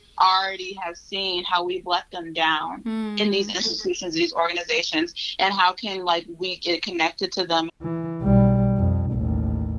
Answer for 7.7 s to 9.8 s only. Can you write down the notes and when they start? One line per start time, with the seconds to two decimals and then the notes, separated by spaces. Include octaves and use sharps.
7.82 E3
8.21 B1 G3
8.77 F2
9.12 A1 D#2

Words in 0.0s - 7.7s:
already have seen how we've let them down in these Mm, institutions, these organizations, and how can like we get connected to them